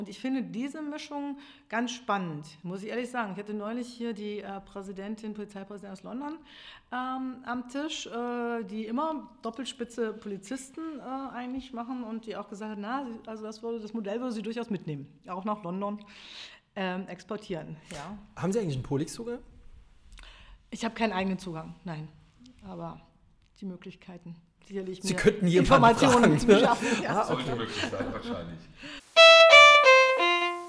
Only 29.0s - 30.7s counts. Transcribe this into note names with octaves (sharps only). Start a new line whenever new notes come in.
E5
D5
C5
F4